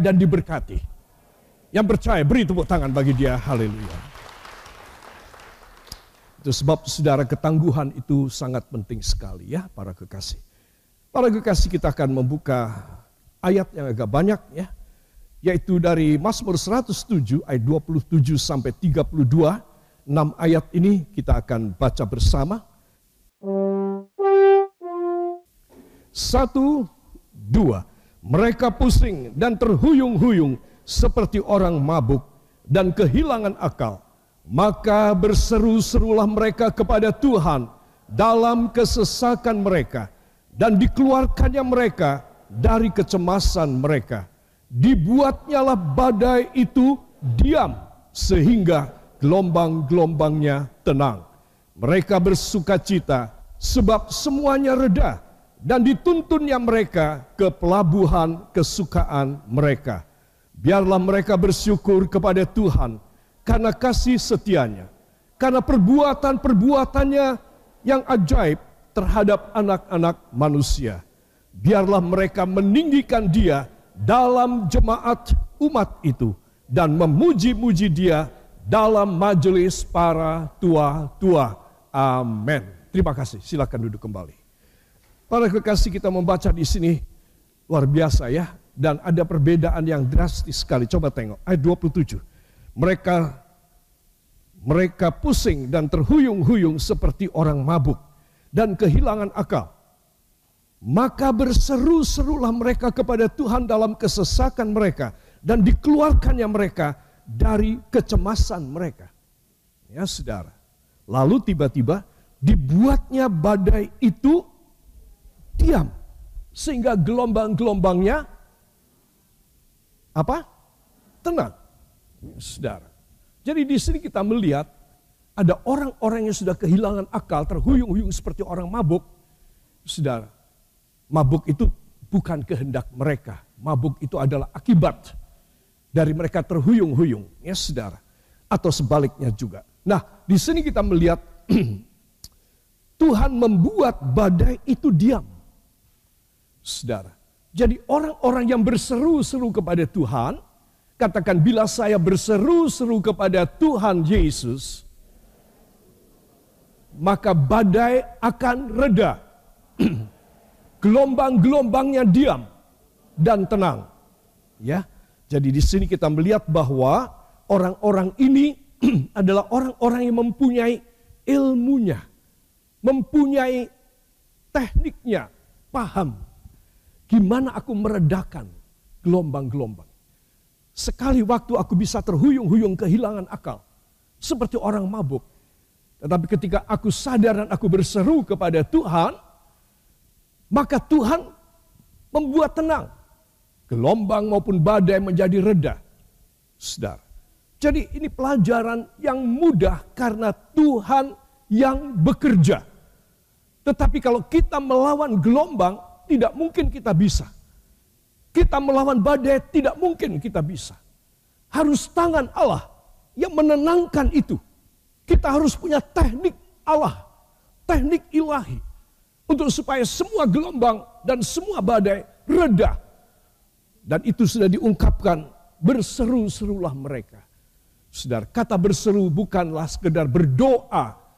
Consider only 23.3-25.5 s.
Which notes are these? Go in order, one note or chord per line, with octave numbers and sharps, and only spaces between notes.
G3
G4
F4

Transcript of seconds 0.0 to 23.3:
dan diberkati. Yang percaya beri tepuk tangan bagi dia. Haleluya. Itu sebab saudara ketangguhan itu sangat penting sekali ya para kekasih. Para kekasih kita akan membuka ayat yang agak banyak ya. yaitu dari Mazmur 107 ayat 27 sampai 32. 6 ayat ini kita akan baca bersama.